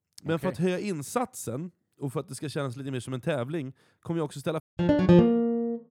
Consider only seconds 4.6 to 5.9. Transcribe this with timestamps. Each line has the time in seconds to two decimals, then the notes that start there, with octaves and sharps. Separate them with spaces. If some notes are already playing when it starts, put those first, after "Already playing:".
4.79 F3
4.89 D4
4.99 F#3
5.09 F3
5.19 A#3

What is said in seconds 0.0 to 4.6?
Men för Okej. att höja insatsen, och för att det ska kännas lite mer som en tävling, kommer jag också ställa